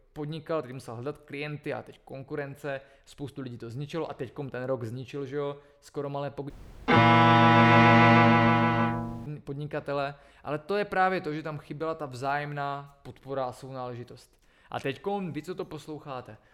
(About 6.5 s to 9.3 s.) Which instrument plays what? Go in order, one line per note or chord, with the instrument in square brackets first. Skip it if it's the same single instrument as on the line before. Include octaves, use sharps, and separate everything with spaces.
[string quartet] A#2 E3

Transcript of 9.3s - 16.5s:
podnikatele, ale to je právě to, že tam chyběla ta vzájemná podpora a sounáležitost. A teď vy, co to posloucháte,